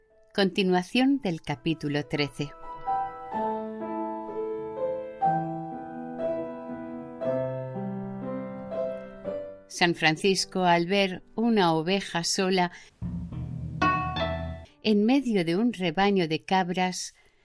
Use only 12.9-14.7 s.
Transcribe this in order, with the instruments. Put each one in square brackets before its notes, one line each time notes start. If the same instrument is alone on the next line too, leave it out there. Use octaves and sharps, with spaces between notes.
[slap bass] A#1 E2
E1 D#2 D#3
[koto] F#4
[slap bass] E2 C3 [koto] E5 A5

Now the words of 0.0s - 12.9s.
continuación del capítulo 13. San Francisco, al ver una oveja sola